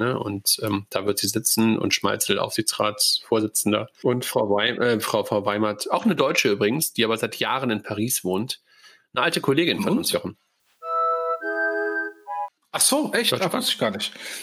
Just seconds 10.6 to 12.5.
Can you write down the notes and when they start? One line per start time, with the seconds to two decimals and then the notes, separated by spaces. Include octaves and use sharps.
10.82 B4 E5 E6
11.40 E4 G#4 G6
12.27 D5 G#5 B5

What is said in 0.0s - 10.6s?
Ne? Und ähm, da wird sie sitzen und Schmalzel Aufsichtsratsvorsitzender. Und Frau, Weim, äh, Frau, Frau Weimert, auch eine Deutsche übrigens, die aber seit Jahren in Paris wohnt. Eine alte Kollegin von uns, Jochen.